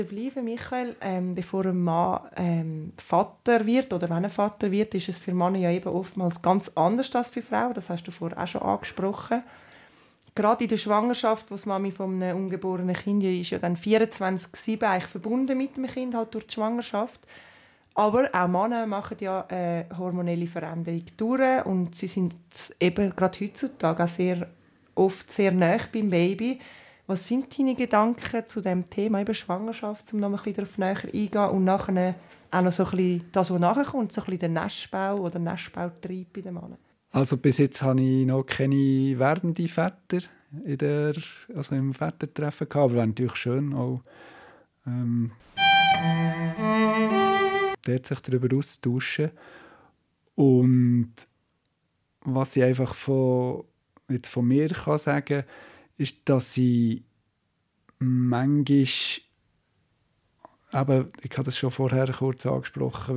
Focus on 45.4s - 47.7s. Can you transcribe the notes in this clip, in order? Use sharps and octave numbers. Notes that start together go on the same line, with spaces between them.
G5
E3
A3
G4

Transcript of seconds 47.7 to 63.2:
dort sich darüber auszutauschen. Und was ich einfach von, jetzt von mir kann sagen ist, dass ich manchmal, eben, ich habe das schon vorher kurz angesprochen,